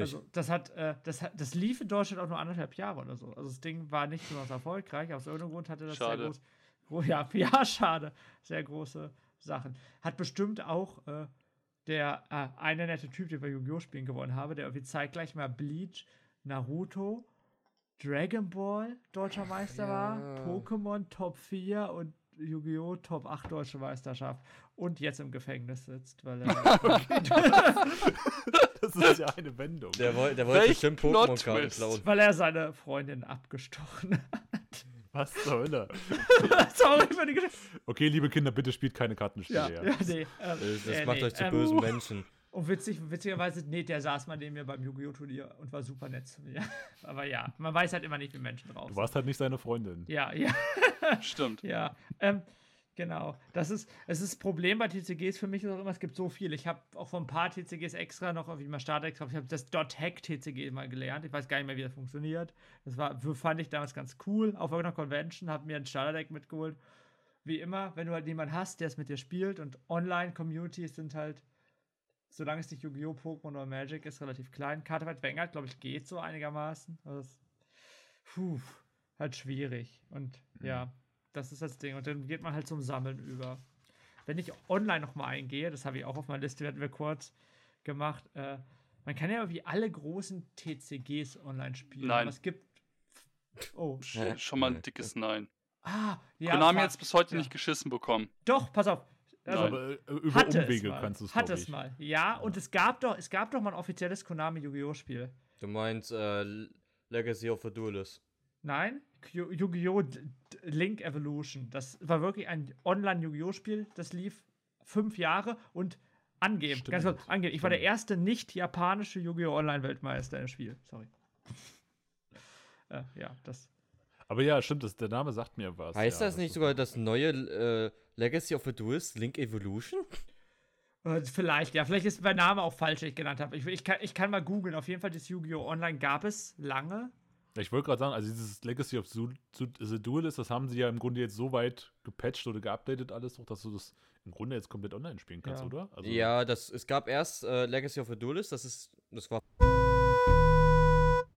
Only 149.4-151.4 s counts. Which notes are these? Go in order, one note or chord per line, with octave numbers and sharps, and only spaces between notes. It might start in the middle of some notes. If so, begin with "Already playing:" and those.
A1 C3 B4
D1 D#3